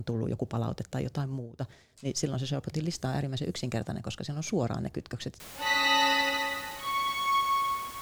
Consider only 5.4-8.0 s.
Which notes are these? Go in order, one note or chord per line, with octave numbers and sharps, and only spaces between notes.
C#4 A5 D#6 F#6 A#6 B6
C#6